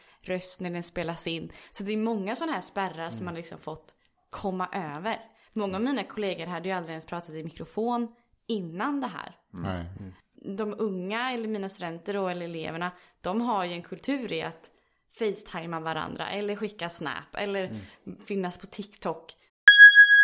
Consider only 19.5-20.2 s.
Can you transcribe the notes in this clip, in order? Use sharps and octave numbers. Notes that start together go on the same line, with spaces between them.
G#6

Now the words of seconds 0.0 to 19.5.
röst när den spelas in. Så det är många sådana här spärrar som mm. man liksom fått komma över. Många av mina kollegor hade ju aldrig ens pratat i mikrofon innan det här. Nej de unga eller mina studenter då, eller eleverna, de har ju en kultur i att facetima varandra eller skicka snap eller mm. finnas på TikTok.